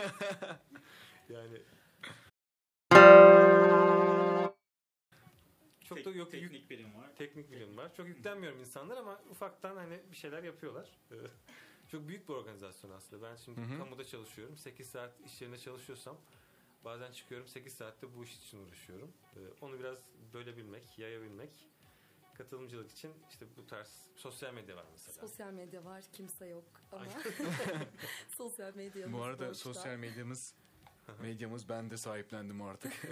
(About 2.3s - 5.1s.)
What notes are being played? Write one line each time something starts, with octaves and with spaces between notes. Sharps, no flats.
F3 G3